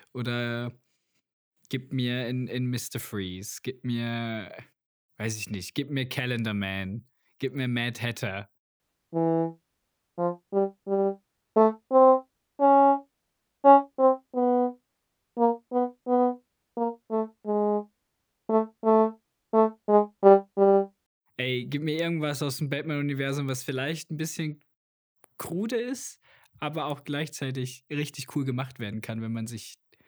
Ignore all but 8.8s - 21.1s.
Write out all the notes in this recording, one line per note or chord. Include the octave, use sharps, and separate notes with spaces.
E3
F3
G3
G3
A3
C4
C#4
C#4
C4
B3
A#3
B3
B3
A#3
A3
G#3
A3
A3
A3
G#3
G3
G3